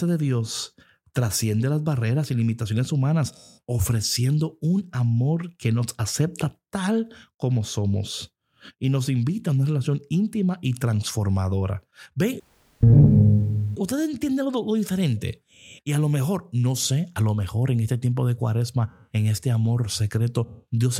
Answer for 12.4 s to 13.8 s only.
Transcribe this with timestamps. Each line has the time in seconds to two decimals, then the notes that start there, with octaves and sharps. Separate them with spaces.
12.83 A#2
12.92 D3
13.02 G#2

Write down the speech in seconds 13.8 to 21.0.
Ustedes entienden lo, diferente. Y a lo mejor, no sé, a lo mejor en este tiempo de cuaresma, en este amor secreto, Dios